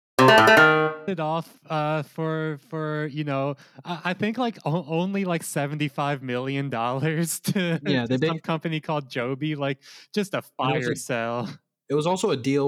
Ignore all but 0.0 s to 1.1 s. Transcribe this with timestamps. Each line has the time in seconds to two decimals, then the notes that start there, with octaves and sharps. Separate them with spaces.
0.19 C3
0.28 A3
0.38 A2
0.47 A3
0.57 D#3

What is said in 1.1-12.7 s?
it off uh, for for you know I, I think like o- only like seventy five million dollars to, Yeah, they some company called Joby, like just a fire sale. It was also a deal